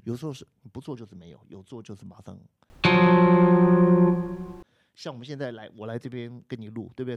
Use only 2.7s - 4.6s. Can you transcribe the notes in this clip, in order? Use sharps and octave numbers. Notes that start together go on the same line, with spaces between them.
F3 F#3